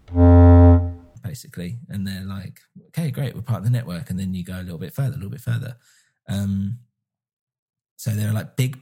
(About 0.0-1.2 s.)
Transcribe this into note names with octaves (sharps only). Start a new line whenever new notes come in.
F2